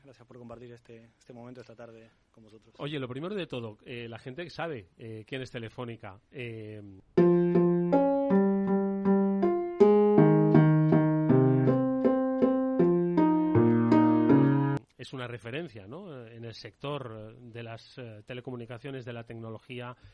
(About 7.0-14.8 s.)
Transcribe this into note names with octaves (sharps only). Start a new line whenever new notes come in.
F3
F3
C#4
G3
G3
G3
F4
G#3
D#3
D#3
D#3
C3
C4
C4
C4
F3
D#4
A#2
D#4
C#3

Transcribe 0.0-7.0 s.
Gracias por compartir este, este momento, esta tarde con vosotros. Oye, lo primero de todo, eh, la gente que sabe eh, quién es Telefónica eh,